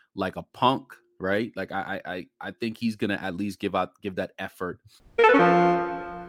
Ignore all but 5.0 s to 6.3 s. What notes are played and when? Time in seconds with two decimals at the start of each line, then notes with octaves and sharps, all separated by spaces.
5.19 A#4
5.24 A4
5.29 B4
5.34 C#4
5.39 F3